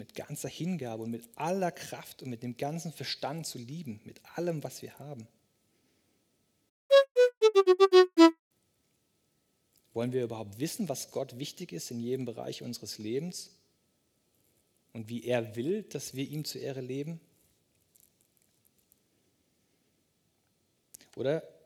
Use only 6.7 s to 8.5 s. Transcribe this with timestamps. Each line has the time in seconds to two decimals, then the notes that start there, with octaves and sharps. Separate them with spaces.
6.91 C#5
7.16 B4
7.42 A4
7.55 G4
7.66 F#4
7.79 G4
7.92 F#4
8.17 E4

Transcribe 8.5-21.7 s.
Wollen wir überhaupt wissen, was Gott wichtig ist in jedem Bereich unseres Lebens? und wie er will, dass wir ihm zur Ehre leben? Oder